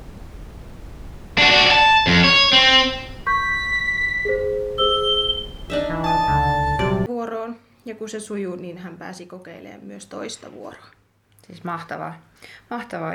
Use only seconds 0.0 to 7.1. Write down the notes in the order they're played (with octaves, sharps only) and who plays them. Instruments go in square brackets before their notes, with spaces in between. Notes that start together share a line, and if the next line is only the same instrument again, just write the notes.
[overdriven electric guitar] D4 F#4
D4 F#4
D5 A5
F2
C#5
C4
[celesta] C#6 G6 [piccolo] B6
[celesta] G#4 C5
[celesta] G#4 C5 E6 [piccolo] G7
[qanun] D4 D#4 E5
[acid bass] E3
[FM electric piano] G#5 D#6 [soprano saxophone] A5
[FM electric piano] C#2 [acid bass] D3
[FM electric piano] A#1 F#3 G3 [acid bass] C3 [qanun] D5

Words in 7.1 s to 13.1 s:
vuoroon ja kun se sujuu, niin hän pääsi kokeilemaan myös toista vuoroa. Siis mahtava, mahtava